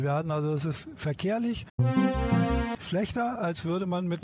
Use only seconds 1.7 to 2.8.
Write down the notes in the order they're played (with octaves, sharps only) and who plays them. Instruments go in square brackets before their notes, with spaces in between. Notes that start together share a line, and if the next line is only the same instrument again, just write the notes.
[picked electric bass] B2 [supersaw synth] C4
[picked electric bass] G3 B3
[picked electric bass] C2 [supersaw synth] A#3
[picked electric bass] A#2 F3 G#3
C2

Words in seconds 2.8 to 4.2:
schlechter, als würde man mit